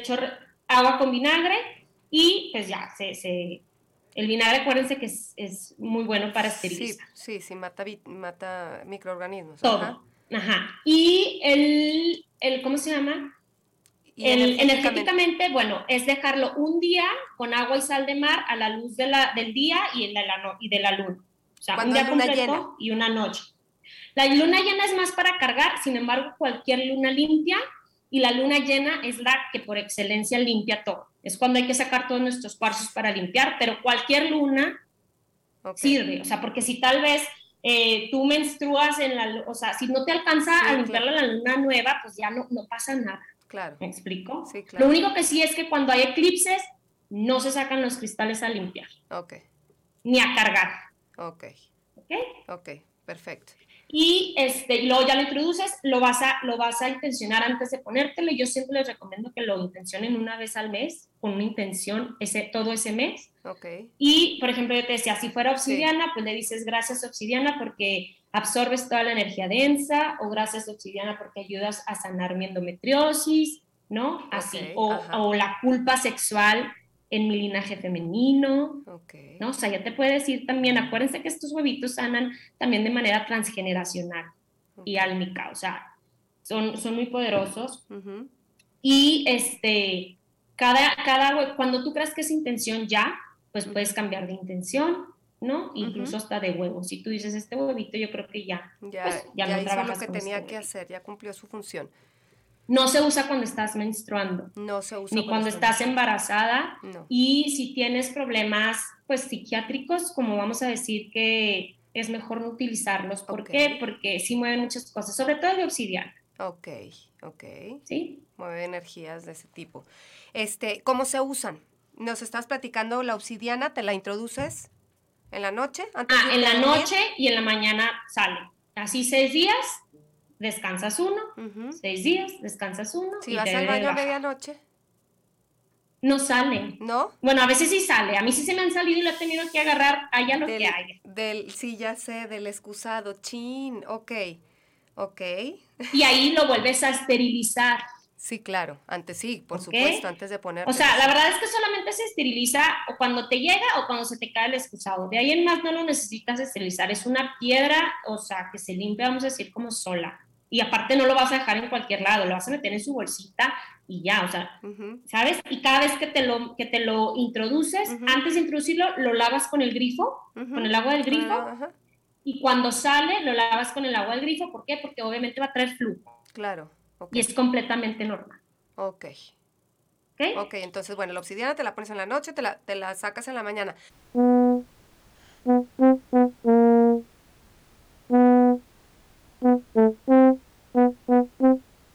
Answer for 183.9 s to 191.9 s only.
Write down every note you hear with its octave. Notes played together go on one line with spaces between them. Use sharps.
B3
B3
C4
B3
A#3
B3
B3
A3
C4
B3
B3
C4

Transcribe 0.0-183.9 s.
Le agua con vinagre y pues ya, se, el vinagre acuérdense que es, muy bueno para esterilizar. Sí, sí, sí mata, mata microorganismos. Todo. Ajá. Y el, el, ¿cómo se llama? Energéticamente? bueno, es dejarlo un día con agua y sal de mar a la luz de la, del día y, de la, y de la luna. O sea, un día completo y una noche. La luna llena es más para cargar, sin embargo, cualquier luna limpia y la luna llena es la que por excelencia limpia todo. Es cuando hay que sacar todos nuestros cuarzos para limpiar, pero cualquier luna sirve. O sea, porque si tal vez eh, tú menstruas en la, o sea, si no te alcanza a limpiarla la luna nueva, pues ya no, no pasa nada. Claro. ¿Me explico? Sí, claro. Lo único que sí es que cuando hay eclipses, no se sacan los cristales a limpiar. Ok. Ni a cargar. Ok. Ok. Ok, perfecto. Y este, luego ya lo introduces, lo vas, a, lo vas a intencionar antes de ponértelo. Yo siempre les recomiendo que lo intencionen una vez al mes, con una intención ese, todo ese mes. Ok. Y, por ejemplo, yo te decía, si fuera obsidiana, pues le dices gracias obsidiana porque absorbes toda la energía densa, o gracias obsidiana porque ayudas a sanar mi endometriosis, ¿no? Así, o, o, la culpa sexual en mi linaje femenino, okay. ¿no? O sea, ya te puede decir también, acuérdense que estos huevitos sanan también de manera transgeneracional y álmica, o sea, son, son muy poderosos. Y este, cada, cada, cuando tú creas que es intención ya, pues puedes cambiar de intención, ¿no? Incluso hasta de huevo. Si tú dices, este huevito yo creo que ya, ya, pues, ya, ya hizo lo que tenía este que hacer, ya cumplió su función. No se usa cuando estás menstruando. No se usa. Ni cuando, estás embarazada. Y si tienes problemas, pues psiquiátricos, como vamos a decir que es mejor no utilizarlos. ¿Por qué? Porque sí mueven muchas cosas, sobre todo de obsidiana. Ok, ok. Sí. Mueve energías de ese tipo. Este, ¿cómo se usan? Nos estás platicando la obsidiana, ¿te la introduces en la noche? Antes ah, en la noche y en la mañana sale. Así seis días descansas uno, seis días, descansas uno. Si vas al baño a medianoche. No sale. ¿No? Bueno, a veces sí sale. A mí sí se me han salido y lo he tenido que agarrar allá lo que haya. Del, sí, ya sé, del excusado. Chin, ok. Ok. Y ahí lo vuelves a esterilizar. Sí, claro. Antes sí, por supuesto, antes de poner. O sea, la verdad es que solamente se esteriliza o cuando te llega o cuando se te cae el excusado. De ahí en más no lo necesitas esterilizar. Es una piedra, o sea, que se limpia, vamos a decir, como sola y aparte no lo vas a dejar en cualquier lado, lo vas a meter en su bolsita y ya, o sea, ¿sabes? Y cada vez que te lo, que te lo introduces, antes de introducirlo, lo lavas con el grifo, con el agua del grifo, y cuando sale, lo lavas con el agua del grifo, ¿por qué? Porque obviamente va a traer flujo. Claro. Y es completamente normal. Ok. ¿Ok? Ok, entonces, bueno, la obsidiana te la pones en la noche, te la, te la sacas en la mañana.